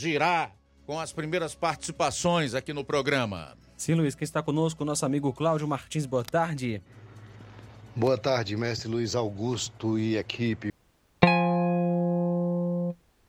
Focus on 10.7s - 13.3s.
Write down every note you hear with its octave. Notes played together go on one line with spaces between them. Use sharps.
F3 G#5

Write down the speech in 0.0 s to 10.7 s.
girar com as primeiras participações aqui no programa. Sim, Luiz, quem está conosco, nosso amigo Cláudio Martins, boa tarde. Boa tarde, mestre Luiz Augusto e equipe.